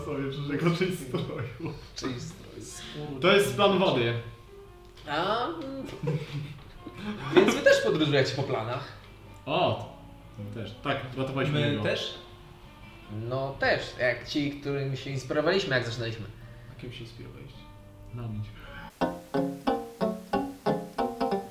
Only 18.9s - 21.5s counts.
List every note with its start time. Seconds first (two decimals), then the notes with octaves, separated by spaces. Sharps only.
19.01 F2 D#4 F4
19.34 C#3 F3
19.67 A#2 C4 D4
20.01 F#3 A3
20.33 G2 B3 C#4
20.66 D3 F3 G#3
20.99 B2 A#3 C4
21.21 A#3 C4
21.32 G3